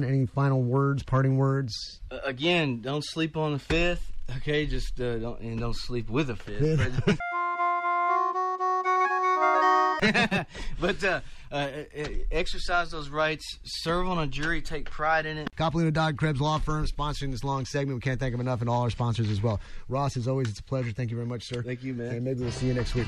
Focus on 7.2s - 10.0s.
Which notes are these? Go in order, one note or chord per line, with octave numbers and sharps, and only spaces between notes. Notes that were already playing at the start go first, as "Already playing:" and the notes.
Already playing: F5
F4
F4
F4
F#4
F#4
F#4
F#4 F#5
F#5
G#5
F#4
F#5
D#4
F5
C#5
F#4 D#5